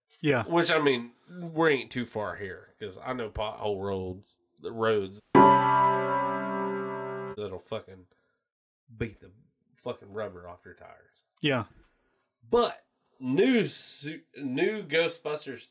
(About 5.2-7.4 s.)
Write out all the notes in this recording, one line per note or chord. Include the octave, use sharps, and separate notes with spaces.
C3 G3 C#4 A5 B5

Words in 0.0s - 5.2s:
Yeah. Which I mean, we ain't too far here because I know pothole roads, the roads